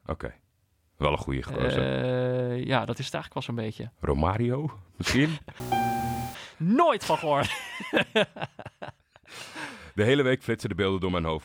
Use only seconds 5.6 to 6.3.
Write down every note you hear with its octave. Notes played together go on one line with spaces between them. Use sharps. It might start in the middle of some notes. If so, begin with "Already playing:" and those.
Already playing: B1
A#2 G5
E1